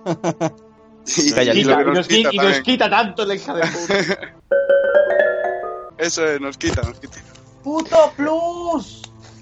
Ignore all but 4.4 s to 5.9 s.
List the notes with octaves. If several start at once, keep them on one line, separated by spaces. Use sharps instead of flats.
B4 C#5
B4 C#5
B4 C#5
D5
F#4 E5
D#5
B4
F#4 F5
A4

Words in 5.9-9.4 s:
Eso es, nos quita, nos quita. ¡Puto plus!